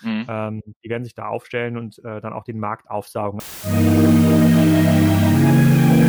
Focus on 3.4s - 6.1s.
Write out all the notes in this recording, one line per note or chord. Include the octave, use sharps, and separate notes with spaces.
G2 E3 A#3 D#4 D#5
E5
G5
C#3 E3 A#3 G#5
G5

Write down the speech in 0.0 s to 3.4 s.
Mhm. Ähm, die werden sich da aufstellen und äh, dann auch den Markt aufsaugen.